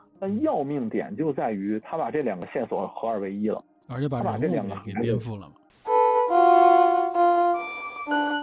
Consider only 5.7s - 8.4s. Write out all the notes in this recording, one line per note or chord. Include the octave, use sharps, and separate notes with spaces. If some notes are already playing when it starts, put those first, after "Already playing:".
A4 B4
F4 F#4
F4
D6
D4 F#6